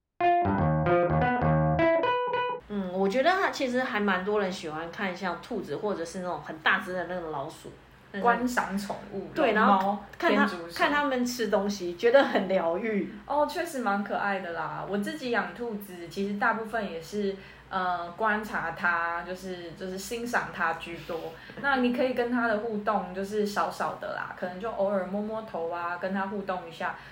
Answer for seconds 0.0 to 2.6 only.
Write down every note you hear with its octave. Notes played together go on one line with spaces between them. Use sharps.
F4
G2
D#2
F3
D#2
B3
D#2
E4
B4
B4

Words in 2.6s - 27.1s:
嗯，我觉得它其实还蛮多人喜欢看像兔子或者是那种很大只的那种老鼠，观赏宠物，对然后看它看它们吃东西，觉得很疗愈。哦，确实蛮可爱的啦。我自己养兔子，其实大部分也是呃观察他，就是就是欣赏他居多。那你可以跟他的互动就是少少的啦，可能就偶尔摸摸头啊，跟他互动一下，